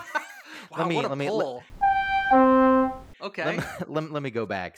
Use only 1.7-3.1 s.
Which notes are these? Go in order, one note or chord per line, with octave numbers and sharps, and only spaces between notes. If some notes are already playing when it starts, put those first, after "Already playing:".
G5
C4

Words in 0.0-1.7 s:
Wow, let me let me pull.